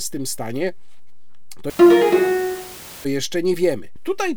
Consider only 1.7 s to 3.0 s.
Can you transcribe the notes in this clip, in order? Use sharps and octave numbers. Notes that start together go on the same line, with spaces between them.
F4
A#4
G#4
F#4